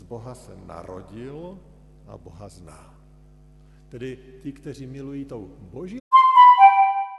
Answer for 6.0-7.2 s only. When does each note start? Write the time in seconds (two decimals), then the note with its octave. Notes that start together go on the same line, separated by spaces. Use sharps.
6.13 C6
6.35 B5
6.59 G5